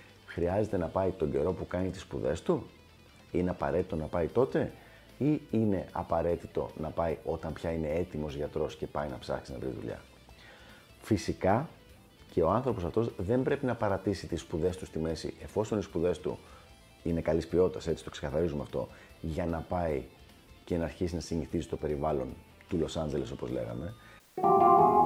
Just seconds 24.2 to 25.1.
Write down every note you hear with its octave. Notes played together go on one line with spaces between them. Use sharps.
F#4
E2 F4 G4
F4 G4
E2 F#4 G#4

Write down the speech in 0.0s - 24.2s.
Χρειάζεται να πάει τον καιρό που κάνει τις σπουδές του, είναι απαραίτητο να πάει τότε; Ή είναι απαραίτητο να πάει όταν πια είναι έτοιμος γιατρός και πάει να ψάξει να βρει δουλειά; Φυσικά και ο άνθρωπος αυτός δεν πρέπει να παρατήσει τις σπουδές του στη μέση εφόσον οι σπουδές του είναι καλής ποιότητας, έτσι το ξεκαθαρίζουμε αυτό, για να πάει και να αρχίσει να συνηθίζει το περιβάλλον του Λος Άντζελες όπως λέγαμε,